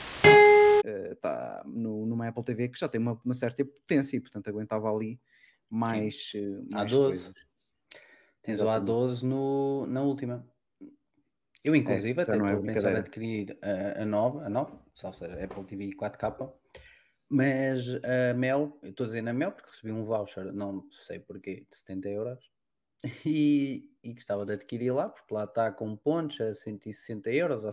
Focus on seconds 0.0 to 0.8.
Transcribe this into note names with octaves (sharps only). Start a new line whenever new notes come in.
G#4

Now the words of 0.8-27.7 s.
está no, numa Apple TV que já tem uma, uma certa potência e portanto aguentava ali mais, uh, mais A12. coisas. Tens o Exatamente. A12 no, na última. Eu, inclusive, É, até não é estou a pensar em adquirir a, a nova, a nova, ou seja, Apple TV 4K, mas a Mel, eu estou a dizer na Mel porque recebi um voucher, não sei porquê, de 70 euros, e, e gostava de adquirir lá, porque lá está com pontos a 160 euros, ou